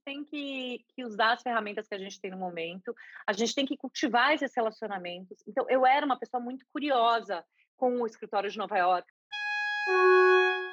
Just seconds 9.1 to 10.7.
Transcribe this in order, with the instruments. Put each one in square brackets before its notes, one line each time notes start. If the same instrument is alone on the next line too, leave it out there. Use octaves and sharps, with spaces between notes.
[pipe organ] G#5
[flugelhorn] F#4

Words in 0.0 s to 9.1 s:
tem que, que, usar as ferramentas que a gente tem no momento, a gente tem que cultivar esses relacionamentos. Então, eu era uma pessoa muito curiosa com o escritório de Nova York,